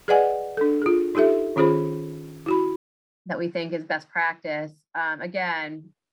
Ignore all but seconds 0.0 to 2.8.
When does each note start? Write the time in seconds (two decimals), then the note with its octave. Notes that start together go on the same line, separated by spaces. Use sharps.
0.08 G#4 B4 D5 D#5 F#5 G#5
0.57 D4 A4
0.82 F4 G#4
1.15 D#4 F4 G4 A4 E5
1.56 D#3 C#4 F4 G#4 C5 B5
2.46 E4 F#4 B5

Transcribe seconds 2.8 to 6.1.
that we think is best practice, um, again,